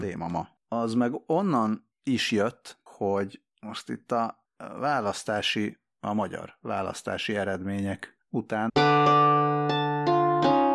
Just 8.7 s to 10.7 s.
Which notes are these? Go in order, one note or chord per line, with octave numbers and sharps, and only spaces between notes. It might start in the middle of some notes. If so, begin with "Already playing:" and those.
D3 B4 D6
D5
A5
F4
C#4 D#4